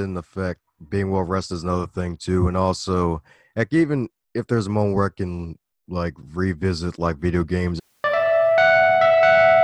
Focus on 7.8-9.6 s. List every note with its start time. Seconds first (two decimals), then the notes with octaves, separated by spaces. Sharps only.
8.04 D5
8.13 E5
8.58 F#5
9.01 E5
9.23 F#5